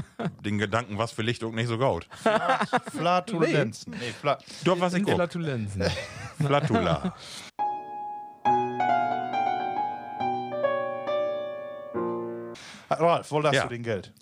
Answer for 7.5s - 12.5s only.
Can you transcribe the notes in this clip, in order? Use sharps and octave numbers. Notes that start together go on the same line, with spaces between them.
G#5
B2 G#5
F#5
F5
F#5
G5
F#5
G5
G#5
B2 G5
D5
C#5
D5
A#2 F3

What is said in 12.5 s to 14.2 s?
Ralf, wo hast Ja. du den Geld?